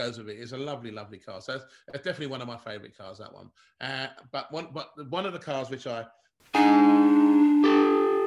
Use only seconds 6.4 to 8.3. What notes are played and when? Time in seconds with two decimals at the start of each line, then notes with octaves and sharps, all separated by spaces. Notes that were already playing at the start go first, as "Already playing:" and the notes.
6.55 D4 D#4 G#4 G#5
7.64 G4 A4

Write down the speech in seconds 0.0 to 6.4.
goes with it. It's a lovely, lovely car. So it's, it's definitely one of my favorite cars. That one. Uh, but one, but one of the cars which I,